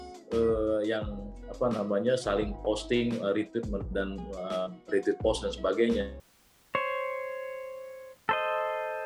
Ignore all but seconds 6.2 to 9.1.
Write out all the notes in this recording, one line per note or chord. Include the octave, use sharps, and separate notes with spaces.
C5 C#5
A4 C5 D#5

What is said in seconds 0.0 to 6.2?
uh, yang apa namanya saling posting, uh, retweet dan uh, retweet post dan sebagainya.